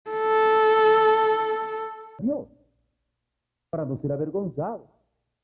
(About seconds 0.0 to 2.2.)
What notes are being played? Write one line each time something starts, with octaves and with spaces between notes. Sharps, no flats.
A4